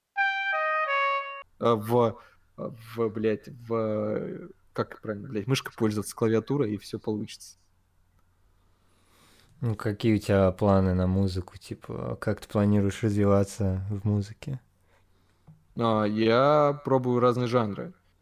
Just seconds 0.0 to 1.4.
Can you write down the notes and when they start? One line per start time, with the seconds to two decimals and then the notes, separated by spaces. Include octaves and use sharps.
0.17 G5
0.53 D#5
0.87 C#5